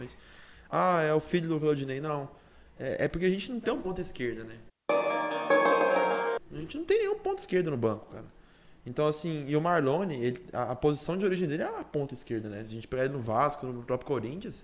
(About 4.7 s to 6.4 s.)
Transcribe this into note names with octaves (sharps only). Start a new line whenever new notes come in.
D#3 D5
A#3
D#3
D#3 C#5
C5
D#3
C5
F#3
A#4
A#3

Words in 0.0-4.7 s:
mas. Ah, é o filho do Claudinei, não. É, é porque a gente não tem um ponto esquerda, né?